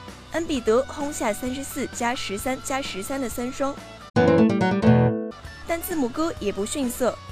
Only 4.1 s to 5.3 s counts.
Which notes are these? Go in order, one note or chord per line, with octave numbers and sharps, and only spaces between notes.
F#2 E3 B3
C4
A3
G3
F#3
G3
E2 B2 A3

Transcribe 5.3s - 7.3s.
但字母哥也不逊色，